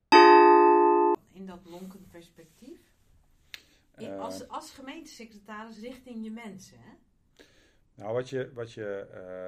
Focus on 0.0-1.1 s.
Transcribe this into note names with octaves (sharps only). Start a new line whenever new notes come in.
D4 F4 G#4 A5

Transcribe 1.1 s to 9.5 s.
in dat lonkend perspectief? Uh, als, als gemeentesecretaris richting je mensen, hè? Nou, wat je, wat je,